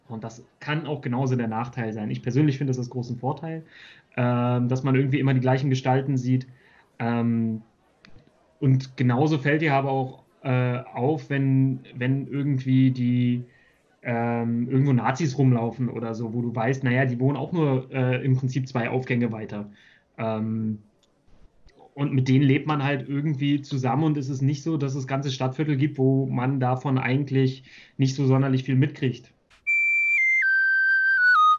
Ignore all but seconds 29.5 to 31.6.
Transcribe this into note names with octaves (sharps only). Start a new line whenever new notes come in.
D7
C7
G6
F#6
D#6